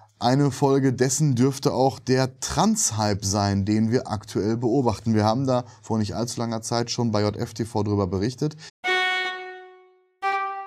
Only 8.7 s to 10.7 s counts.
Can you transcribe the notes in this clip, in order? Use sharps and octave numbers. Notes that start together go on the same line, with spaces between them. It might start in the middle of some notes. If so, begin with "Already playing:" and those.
F#4
G4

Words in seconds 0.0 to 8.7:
Eine Folge dessen dürfte auch der Trans-Hype sein, den wir aktuell beobachten. Wir haben da vor nicht allzu langer Zeit schon bei JFTV darüber berichtet.